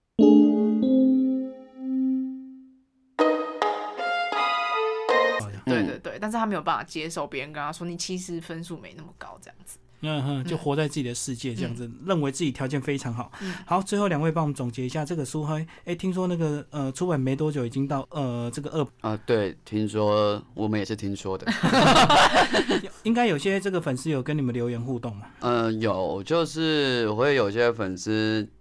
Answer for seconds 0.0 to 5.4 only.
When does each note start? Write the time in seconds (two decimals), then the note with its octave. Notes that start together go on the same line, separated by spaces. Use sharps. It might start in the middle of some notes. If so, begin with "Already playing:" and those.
0.19 A3 D4 G#4
0.82 C4
3.19 D#4 B4 D#5
3.62 G#3
3.97 F5
4.32 G#4 F5 B5 D#6
4.74 A4
5.09 A#3 B3 C5 D#5 C6 A#6